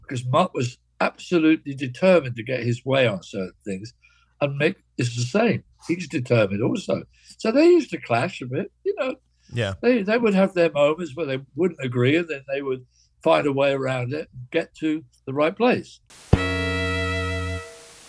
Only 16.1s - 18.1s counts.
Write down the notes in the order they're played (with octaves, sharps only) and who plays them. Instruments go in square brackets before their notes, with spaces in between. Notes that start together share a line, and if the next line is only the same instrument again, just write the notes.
[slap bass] F2 C#4 [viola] A#4 E5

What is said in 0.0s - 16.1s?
because Mutt was absolutely determined to get his way on certain things. And Mick is the same. He's determined also. So they used to clash a bit, you know. Yeah. They, they would have their moments where they wouldn't agree and then they would find a way around it and get to the right place.